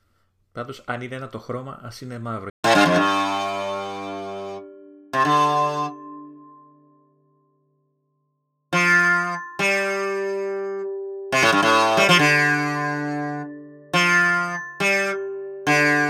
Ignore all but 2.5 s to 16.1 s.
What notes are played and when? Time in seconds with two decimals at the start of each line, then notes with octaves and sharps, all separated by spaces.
2.64 A2
2.75 G2
2.86 F2
2.96 G2
5.13 C3
5.25 D3
8.73 F3
9.59 G3
11.32 C3
11.43 A2
11.52 G2
11.63 A2
11.97 G3
12.09 F3
12.19 D3
13.93 F3
14.80 G3
15.67 D3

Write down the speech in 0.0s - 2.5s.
Πάντως, αν είναι ένα το χρώμα, ας είναι μαύρο.